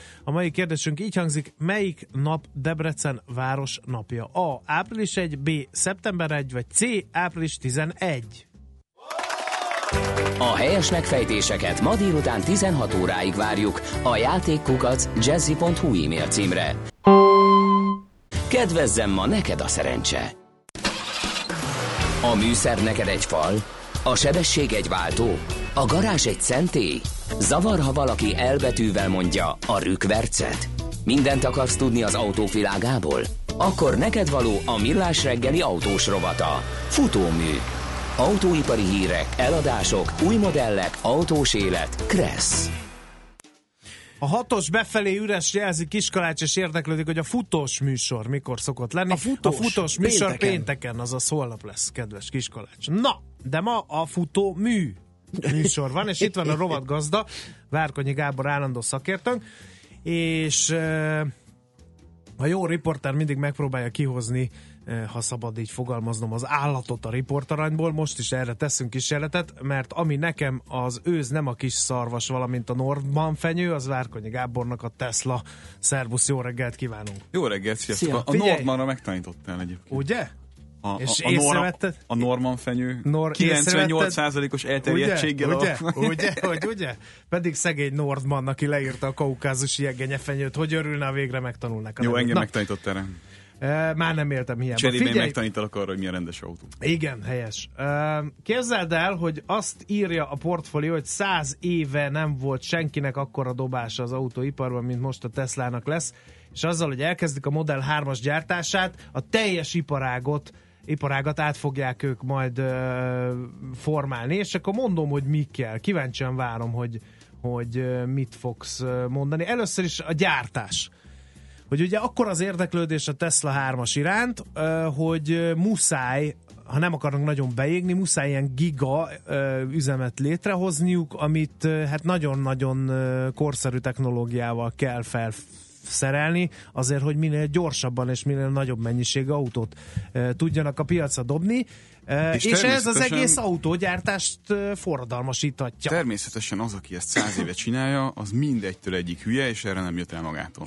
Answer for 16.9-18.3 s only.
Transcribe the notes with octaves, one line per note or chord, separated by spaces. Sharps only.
G3 C6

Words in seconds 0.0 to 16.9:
A mai kérdésünk így hangzik, melyik nap Debrecen város napja? A. Április 1, B. Szeptember 1, vagy C. Április 11? A helyes megfejtéseket ma délután 16 óráig várjuk a játékkukac jazzy.hu e-mail címre.